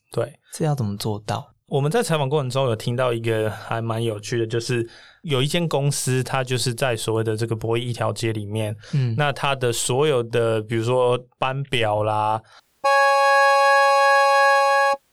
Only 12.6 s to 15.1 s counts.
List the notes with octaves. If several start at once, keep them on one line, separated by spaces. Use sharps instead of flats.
C#5 G#5